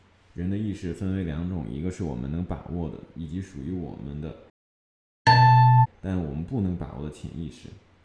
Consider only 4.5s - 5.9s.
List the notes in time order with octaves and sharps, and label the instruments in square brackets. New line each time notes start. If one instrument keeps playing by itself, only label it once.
[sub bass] B2 [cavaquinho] A5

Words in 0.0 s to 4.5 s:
人的意识分为两种，一个是我们能把握的，以及属于我们的，